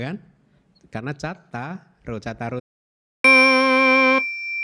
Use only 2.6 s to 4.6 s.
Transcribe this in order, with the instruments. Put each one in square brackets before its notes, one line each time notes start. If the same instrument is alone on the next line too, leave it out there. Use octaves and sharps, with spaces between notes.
[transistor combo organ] C4 [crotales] D7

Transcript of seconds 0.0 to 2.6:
kan? Karena cata, ro cataro